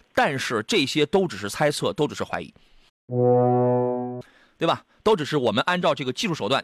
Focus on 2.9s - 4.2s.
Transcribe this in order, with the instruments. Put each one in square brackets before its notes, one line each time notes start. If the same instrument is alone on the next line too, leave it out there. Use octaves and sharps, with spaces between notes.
[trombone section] B2